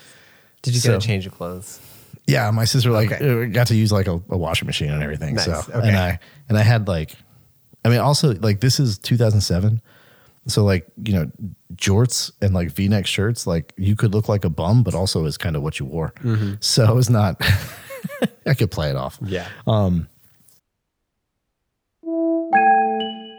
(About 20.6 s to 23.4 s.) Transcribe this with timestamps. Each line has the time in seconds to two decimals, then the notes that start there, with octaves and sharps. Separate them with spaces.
22.06 E4
22.53 A3 G5 G#6 D#7
23.00 F#7